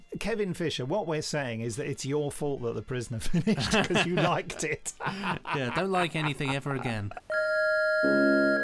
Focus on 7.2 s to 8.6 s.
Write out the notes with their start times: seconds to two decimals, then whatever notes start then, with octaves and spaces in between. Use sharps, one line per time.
7.30 D#5 F6 G#6
8.03 C#2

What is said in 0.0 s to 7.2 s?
Kevin Fisher, what we're saying is that it's your fault that the prisoner finished because you liked it. yeah, don't like anything ever again.